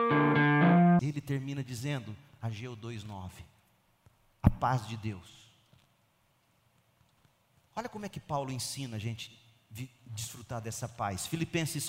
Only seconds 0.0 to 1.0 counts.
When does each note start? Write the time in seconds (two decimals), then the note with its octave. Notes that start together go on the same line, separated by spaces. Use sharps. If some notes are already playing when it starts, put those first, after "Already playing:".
Already playing: A#3
0.11 D3
0.36 D3
0.61 F3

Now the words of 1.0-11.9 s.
Ele termina dizendo, Ageu 2,9: a paz de Deus. Olha como é que Paulo ensina a gente desfrutar dessa paz. Filipenses